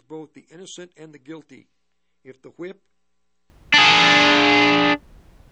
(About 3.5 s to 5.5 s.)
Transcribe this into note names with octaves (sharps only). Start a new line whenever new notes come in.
D4 G#4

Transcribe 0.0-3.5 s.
both the innocent and the guilty. If the whip